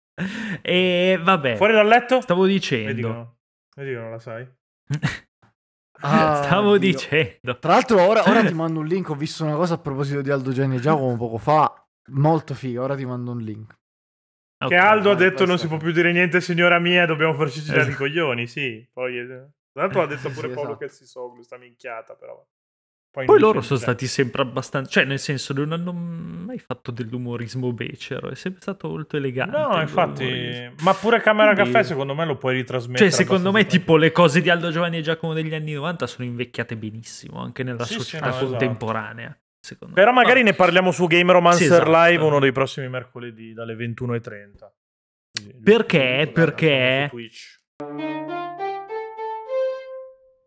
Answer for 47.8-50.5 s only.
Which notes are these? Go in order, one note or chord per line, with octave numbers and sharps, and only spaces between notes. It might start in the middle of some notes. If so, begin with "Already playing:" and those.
Already playing: D3
D#4
F4
G4
A4
A4
C5